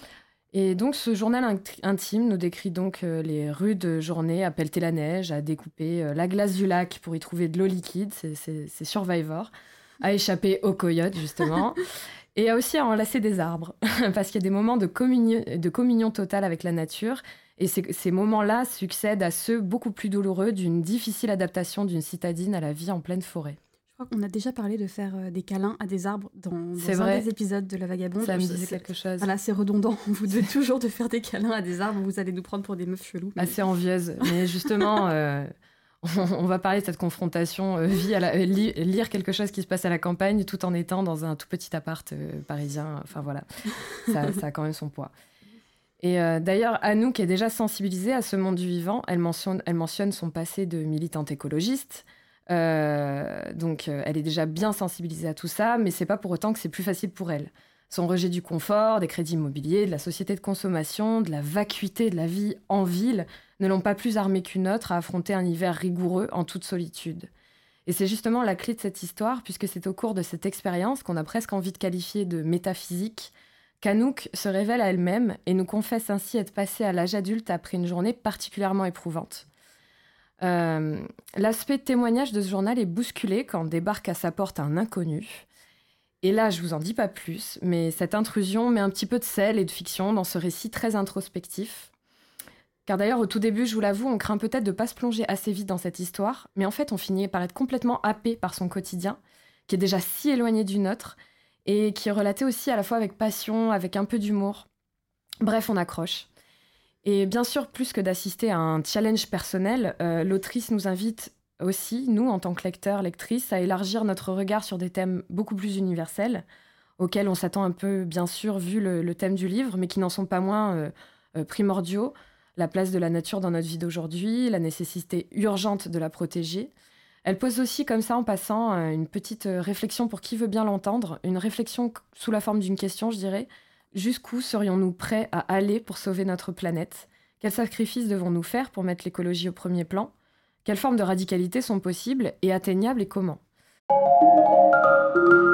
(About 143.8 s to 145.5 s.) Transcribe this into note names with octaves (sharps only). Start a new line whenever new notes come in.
C#5 G#5
F5
D#4 F5
D#5
G#5
C#5 F5
F6
C#5 D#6
F4 F6
D#6
F6